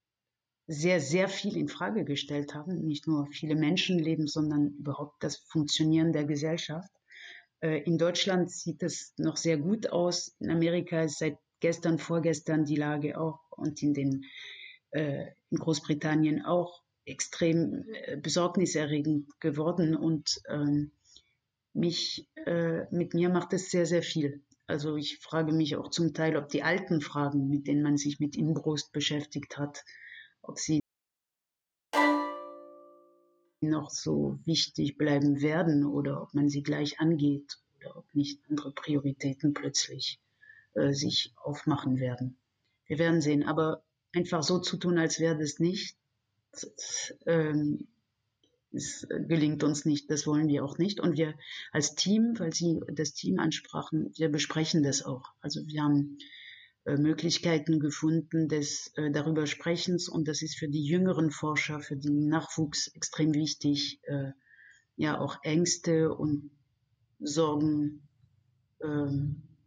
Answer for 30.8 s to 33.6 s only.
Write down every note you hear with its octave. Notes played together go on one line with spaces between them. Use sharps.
F3 D4 D5 B5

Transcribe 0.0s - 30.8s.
sehr, sehr viel in Frage gestellt haben. Nicht nur viele Menschenleben, sondern überhaupt das Funktionieren der Gesellschaft. Äh, in Deutschland sieht es noch sehr gut aus. In Amerika ist seit gestern, vorgestern die Lage auch und in den äh, in Großbritannien auch extrem äh, besorgniserregend geworden und ähm, mich äh, mit mir macht es sehr sehr viel. Also ich frage mich auch zum Teil, ob die alten Fragen, mit denen man sich mit Inbrust beschäftigt hat, ob sie